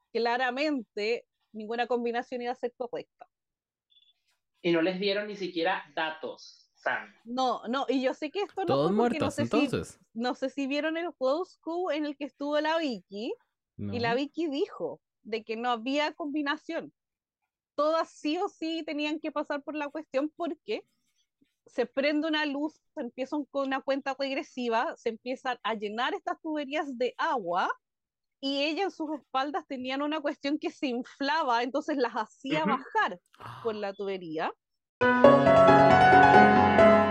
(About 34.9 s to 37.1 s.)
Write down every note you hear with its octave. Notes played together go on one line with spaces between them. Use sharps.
B3 B4
C#3 C#5
F#3 E5
E5
C#3 G#5
E5
F#2 F#5
F#5
C#3 F#5
G#5
G#3 F#5
F#2
G#3 E5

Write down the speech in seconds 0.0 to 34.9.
claramente ninguna combinación iba a ser correcta. Y no les dieron ni siquiera datos, No, no, y yo sé que esto no Todos muertos, no sé entonces. Si, no sé si vieron el Close en el que estuvo la Vicky, y la Vicky dijo de que no había combinación. Todas sí o sí tenían que pasar por la cuestión porque se prende una luz, se empiezan con una cuenta regresiva, se empiezan a llenar estas tuberías de agua y ella en sus espaldas tenían una cuestión que se inflaba, entonces las hacía bajar por la tubería.